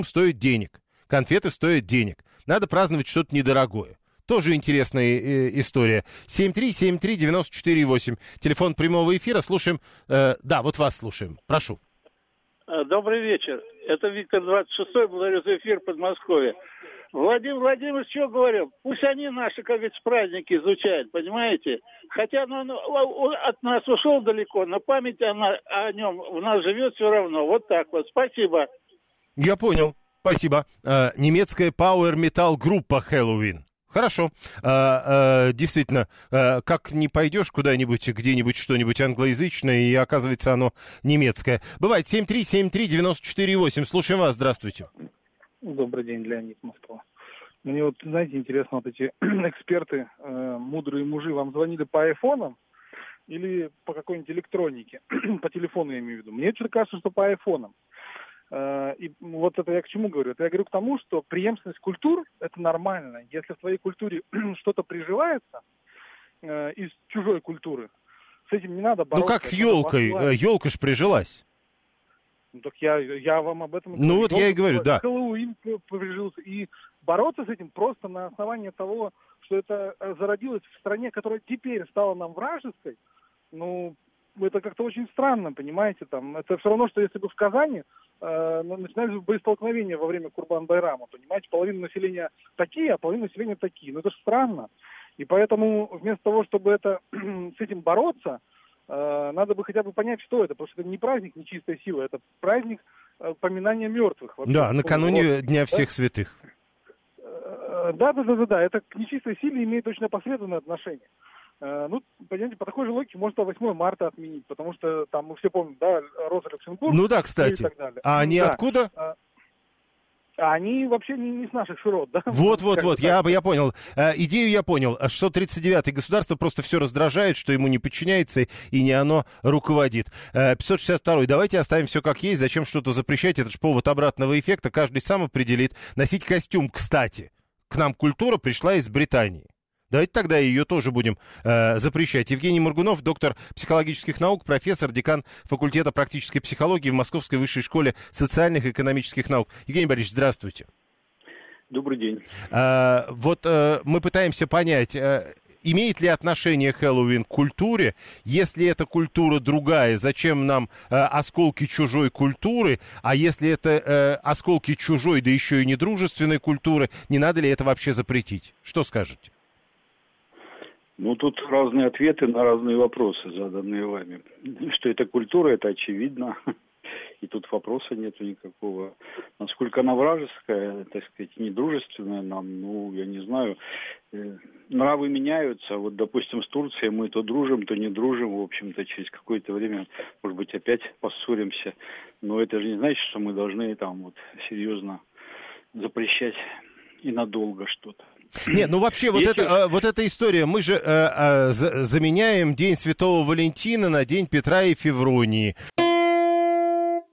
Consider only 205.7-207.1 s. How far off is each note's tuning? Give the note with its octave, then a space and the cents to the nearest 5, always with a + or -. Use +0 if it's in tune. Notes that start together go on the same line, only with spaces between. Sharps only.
F4 -35